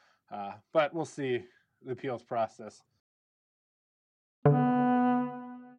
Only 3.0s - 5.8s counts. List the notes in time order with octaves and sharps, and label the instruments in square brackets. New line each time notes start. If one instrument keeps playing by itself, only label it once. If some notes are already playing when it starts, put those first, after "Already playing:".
[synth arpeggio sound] D3 [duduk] B3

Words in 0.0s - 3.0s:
Uh, but we'll see the appeals process.